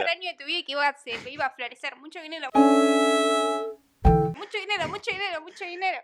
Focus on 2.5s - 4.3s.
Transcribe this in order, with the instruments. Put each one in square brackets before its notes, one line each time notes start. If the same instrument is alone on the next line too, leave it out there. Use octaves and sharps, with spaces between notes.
[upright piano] C#4 D4 G#5 [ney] A4 [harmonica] E5
[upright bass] D3 E3 [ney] A4 [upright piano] G5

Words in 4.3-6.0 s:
mucho dinero, mucho dinero, mucho dinero.